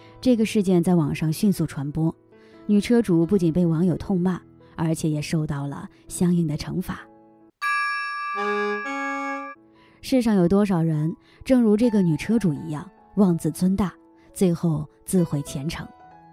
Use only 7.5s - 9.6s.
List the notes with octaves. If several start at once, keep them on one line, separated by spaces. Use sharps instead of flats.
D6 G#6 D7
G#3
C#4